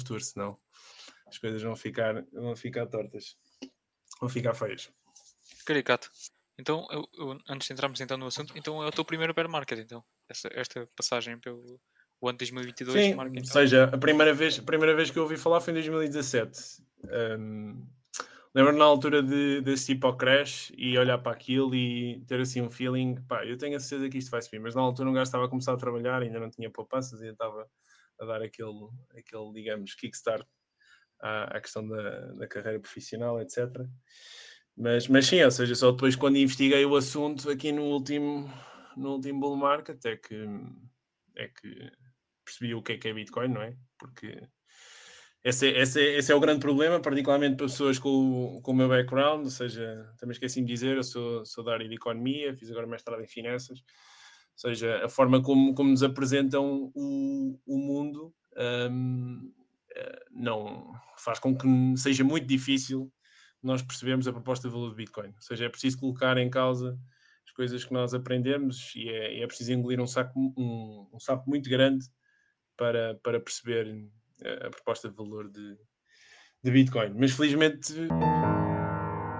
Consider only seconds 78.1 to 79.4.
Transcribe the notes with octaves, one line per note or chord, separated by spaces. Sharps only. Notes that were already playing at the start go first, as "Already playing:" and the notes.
Already playing: E2
D#3 A5
G#2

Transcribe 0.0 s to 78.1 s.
futuro, senão as coisas vão ficar, vão ficar tortas, vão ficar feias. Caricato. Então, eu- eu- antes de entrarmos então no assunto, então é o teu primeiro bear market, então. Esta, esta passagem pelo o ano 2022 Sim, ou então. seja, a primeira, vez, a primeira vez que eu ouvi falar foi em 2017. Um, lembro na altura de, de assistir para o Crash e olhar para aquilo e ter assim um feeling, pá, eu tenho a certeza que isto vai subir, mas na altura um gajo estava a começar a trabalhar, ainda não tinha poupanças, ainda estava a dar aquele, aquele digamos, kickstart à, à questão da, da carreira profissional, etc. Mas, mas sim, ou seja, só depois quando investiguei o assunto aqui no último, no último bull market é que, é que percebi o que é que é Bitcoin, não é? Porque esse, é- esse, é- esse é o grande problema, particularmente para pessoas com, com o meu background, ou seja, também esqueci de dizer, eu sou, sou da área de economia, fiz agora mestrado em finanças, ou seja, a forma como, como nos apresentam o, o mundo hum, eh, não faz com que seja muito difícil nós percebermos a proposta de valor de Bitcoin. Ou seja, é preciso colocar em causa as coisas que nós aprendemos e é, é preciso engolir um saco, um, um sapo muito grande para, para perceber a, a proposta de valor de, de Bitcoin. Mas felizmente